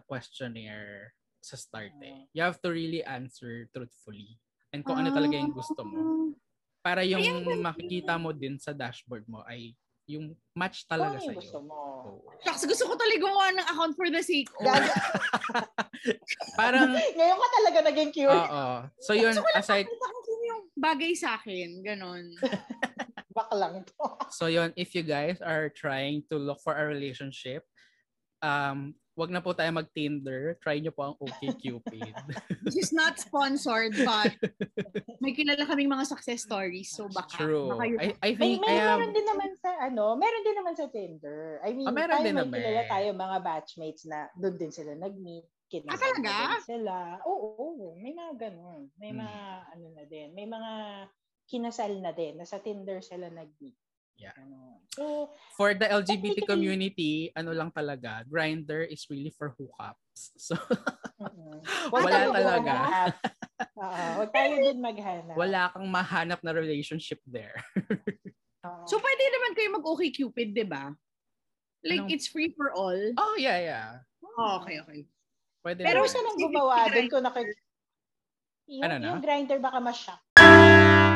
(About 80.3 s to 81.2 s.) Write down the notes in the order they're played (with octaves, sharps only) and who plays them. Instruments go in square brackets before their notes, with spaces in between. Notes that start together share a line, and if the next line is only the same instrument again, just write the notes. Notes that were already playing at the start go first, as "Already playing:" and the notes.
[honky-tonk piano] G2 E4 G#6